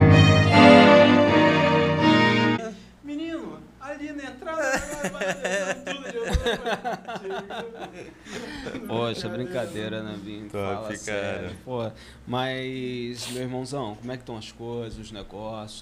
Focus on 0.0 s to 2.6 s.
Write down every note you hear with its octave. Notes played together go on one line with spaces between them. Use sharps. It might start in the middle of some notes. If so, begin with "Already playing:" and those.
Already playing: G#1 F#2 D#3
D#5
G#2 F3 G#3 B3 D4 F5
D5
F#2 D#3 A#3 D#4
A#2 G#3 D#4 A#4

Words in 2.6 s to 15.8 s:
Ah. Menino, ali na entrada, tudo de novo. Poxa, brincadeira, né? Top, Fala cara. sério. Pô, mas, meu irmãozão, como é que estão as coisas, os negócios?